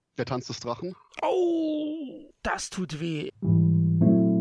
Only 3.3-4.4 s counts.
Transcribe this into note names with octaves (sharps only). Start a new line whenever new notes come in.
G#2 E3 G3
A#2 F#3 A3 C4 E4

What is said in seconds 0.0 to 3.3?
Der Tanz des Drachen. Oh! das tut weh.